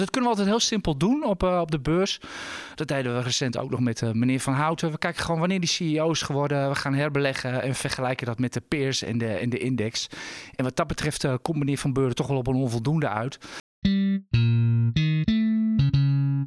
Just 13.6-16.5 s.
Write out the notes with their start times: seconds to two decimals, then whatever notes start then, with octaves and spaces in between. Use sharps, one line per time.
13.85 G3
14.34 A#2
14.96 D#3
15.28 A3
15.79 C#3
15.94 C#3